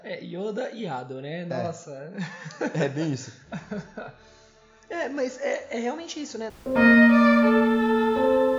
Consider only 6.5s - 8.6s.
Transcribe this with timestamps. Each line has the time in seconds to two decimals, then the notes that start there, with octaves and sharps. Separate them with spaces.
6.66 C4
6.76 A#3 D#5
7.11 D5
7.46 A4
8.16 C4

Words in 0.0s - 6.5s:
É, Yoda e Ado, né? Nossa. É bem isso. É, mas é, é realmente isso, né?